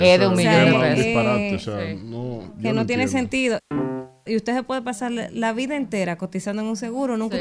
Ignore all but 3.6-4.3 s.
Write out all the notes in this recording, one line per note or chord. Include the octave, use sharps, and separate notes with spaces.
D3
C3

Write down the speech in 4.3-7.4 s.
Y usted se puede pasar la vida entera cotizando en un seguro, nunca Sí.